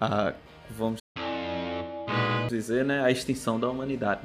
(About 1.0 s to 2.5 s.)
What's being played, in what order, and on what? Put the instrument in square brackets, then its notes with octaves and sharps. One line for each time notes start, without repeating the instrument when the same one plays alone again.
[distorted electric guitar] F2 [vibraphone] E4 D5 G#5
[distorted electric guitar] B1 [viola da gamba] A#2 D#4 B4 [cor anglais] G#3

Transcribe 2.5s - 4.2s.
dizer, né, a extinção da humanidade,